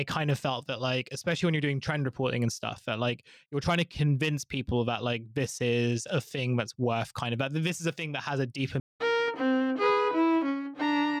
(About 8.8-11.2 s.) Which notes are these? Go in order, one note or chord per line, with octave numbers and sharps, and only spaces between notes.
A#4
C4
G#4 B4
E4
C#4
D4 A#5